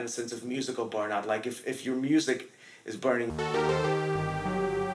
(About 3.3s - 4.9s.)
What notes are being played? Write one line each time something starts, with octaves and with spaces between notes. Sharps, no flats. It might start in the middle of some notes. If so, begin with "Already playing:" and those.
Already playing: D#2
F#4 A4
D#3 G4 A#4
A4 C5
D#3 G4
G1
F#3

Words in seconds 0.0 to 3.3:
the sense of musical burnout. Like if, if your music is burning